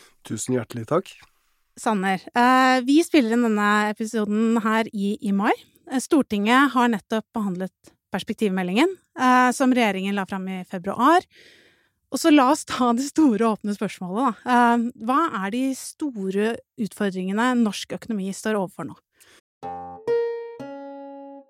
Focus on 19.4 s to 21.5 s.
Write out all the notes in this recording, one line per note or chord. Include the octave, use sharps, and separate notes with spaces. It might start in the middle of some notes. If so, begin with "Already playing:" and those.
F2
A#4
C#4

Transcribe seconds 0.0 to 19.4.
Tusen hjertelig takk. Sanner, eh, vi spiller inn denne episoden her i, i mai. Eh, Stortinget har nettopp behandlet perspektivmeldingen, eh, som regjeringen la fram i februar. Og så la oss ta det store, åpne spørsmålet, da. Hva er de store utfordringene norsk økonomi står overfor nå?